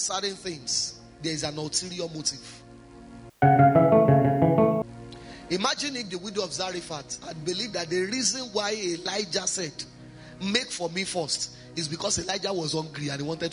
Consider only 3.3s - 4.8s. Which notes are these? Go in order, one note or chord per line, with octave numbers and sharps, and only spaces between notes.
C#3 F#5
C#3 F5
E3 E5
A3
C#3
C#3
E3
A3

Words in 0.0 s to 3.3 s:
certain things, there is an ulterior motive.